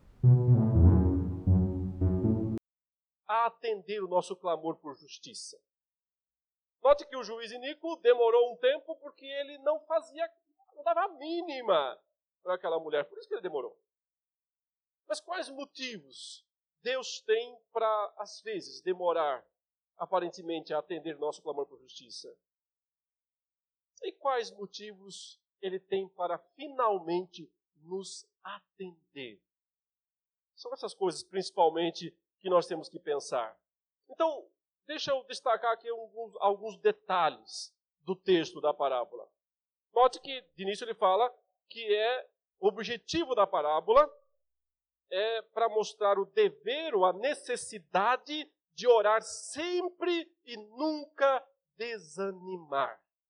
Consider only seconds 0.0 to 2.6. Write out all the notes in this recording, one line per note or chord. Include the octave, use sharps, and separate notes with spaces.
B2
B2
A2
E2
F#2
F#2
F#2
A2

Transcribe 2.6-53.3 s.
a atender o nosso clamor por justiça. Note que o juiz Inico demorou um tempo porque ele não fazia, não dava a mínima para aquela mulher. Por isso que ele demorou. Mas quais motivos Deus tem para, às vezes, demorar aparentemente a atender nosso clamor por justiça? E quais motivos ele tem para finalmente nos atender? São essas coisas, principalmente, que nós temos que pensar. Então, deixa eu destacar aqui alguns, alguns detalhes do texto da parábola. Note que, de início, ele fala que é o objetivo da parábola é para mostrar o dever ou a necessidade de orar sempre e nunca desanimar.